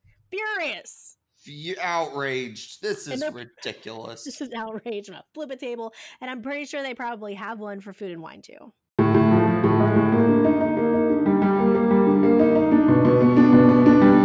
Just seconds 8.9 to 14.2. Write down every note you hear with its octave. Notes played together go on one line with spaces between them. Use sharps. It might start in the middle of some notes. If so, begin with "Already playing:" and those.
A2
A2
F3
F3
A2
G#3
A2
A#3
D3
D#4
D#4
A#3
D#4
D3
G3
G3
A#3
A#3
G3
D3
A#3
D#4
D#4
D4
B2
B2
B3
D4
B2
B3
D4
G3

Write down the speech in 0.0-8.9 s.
furious. Outraged. This is ridiculous. This is outrage. I'm gonna flip a table, and I'm pretty sure they probably have one for food and wine too,